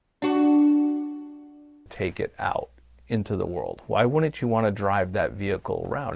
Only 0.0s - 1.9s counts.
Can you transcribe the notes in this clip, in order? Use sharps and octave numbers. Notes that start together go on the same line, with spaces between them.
D4 F#4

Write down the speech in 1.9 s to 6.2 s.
take it out into the world? Why wouldn't you want to drive that vehicle around?